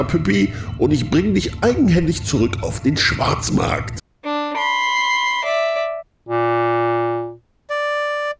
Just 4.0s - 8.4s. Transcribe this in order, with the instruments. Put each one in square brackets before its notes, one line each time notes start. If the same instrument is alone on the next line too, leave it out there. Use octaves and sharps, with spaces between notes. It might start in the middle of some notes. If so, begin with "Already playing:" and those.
[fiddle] D4
B5 C6
D5 E5
[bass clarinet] A#2
[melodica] D5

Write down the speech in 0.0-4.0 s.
Pippi, und ich bringe dich eigenhändig zurück auf den Schwarzmarkt.